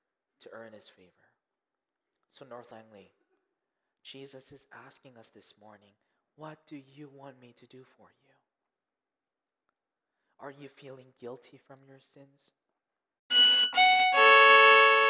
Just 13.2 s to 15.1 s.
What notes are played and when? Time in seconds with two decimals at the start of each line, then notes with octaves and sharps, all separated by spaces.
13.32 F#6
13.75 F#5
14.14 A4 C#5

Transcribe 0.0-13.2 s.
to earn His favor. So, North Langley, Jesus is asking us this morning, What do you want me to do for you? Are you feeling guilty from your sins?